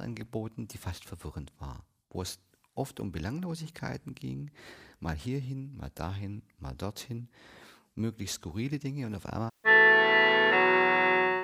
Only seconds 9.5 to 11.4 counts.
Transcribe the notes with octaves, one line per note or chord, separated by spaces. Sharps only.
E2 B2 A3
F#3